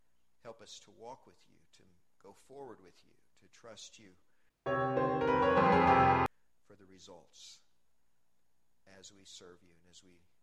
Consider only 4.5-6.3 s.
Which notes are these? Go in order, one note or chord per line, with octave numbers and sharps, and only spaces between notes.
C3 C#5
D#3 C5
A#4
F1 B4
C#5
F2 C5
G#4
C3 G4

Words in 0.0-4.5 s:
Help us to walk with you, to go forward with you, to trust you